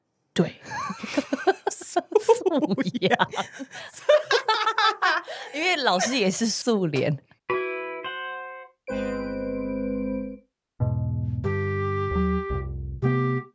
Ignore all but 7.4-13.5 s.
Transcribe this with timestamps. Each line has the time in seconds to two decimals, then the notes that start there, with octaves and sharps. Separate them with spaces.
7.50 E4 F#4 B4
8.04 C5 F#5
8.87 G1 G#3 C4 B4 C5 D7
10.80 E2 G#2 B2
11.44 G2 D3 G4
12.11 D#2 F#3
12.50 C2 F2
13.02 C3 A3 B3 G4